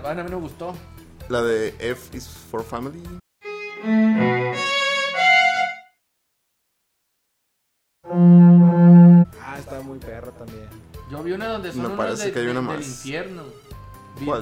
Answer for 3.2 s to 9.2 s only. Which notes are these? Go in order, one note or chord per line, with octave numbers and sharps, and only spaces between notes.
G#4
A3
B2
C#5
F5 F#5
F3
F3